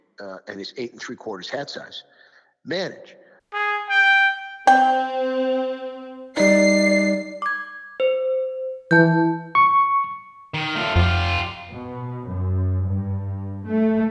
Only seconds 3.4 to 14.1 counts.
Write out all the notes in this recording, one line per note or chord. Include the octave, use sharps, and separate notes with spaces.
G#4
G5
C4 G5
G3 D#4 D5 C7
D6 G#6
C5
E3 A5 G6
C#6
D#3
A3 F4
F2 F4 G4
B2
F#2
G2
A3